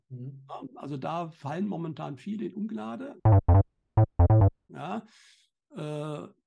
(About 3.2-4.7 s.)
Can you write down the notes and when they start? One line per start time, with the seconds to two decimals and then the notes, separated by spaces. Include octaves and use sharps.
3.25 A2
3.32 G2
3.48 F2
3.54 G2
3.97 A2
4.19 F2
4.30 A2
4.41 G2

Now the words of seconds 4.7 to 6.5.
Ja. Äh,